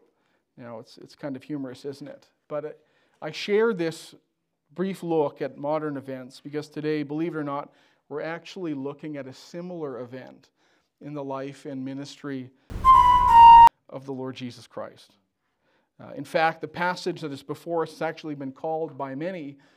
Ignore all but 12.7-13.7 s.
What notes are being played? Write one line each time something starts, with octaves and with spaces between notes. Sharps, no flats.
C6
B5
A#5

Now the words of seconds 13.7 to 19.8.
of the Lord Jesus Christ. Uh, in fact, the passage that is before us has actually been called by many